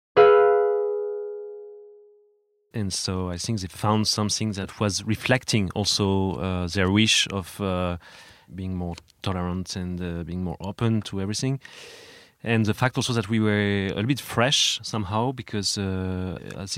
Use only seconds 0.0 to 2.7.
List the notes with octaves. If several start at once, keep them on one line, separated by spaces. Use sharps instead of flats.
G#4 B4 F5 E6 F6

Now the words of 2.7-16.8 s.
And so I think they found something that was reflecting also uh, their wish of uh, being more tolerant and uh, being more open to everything. And the fact also that we were a little bit fresh somehow, because uh, as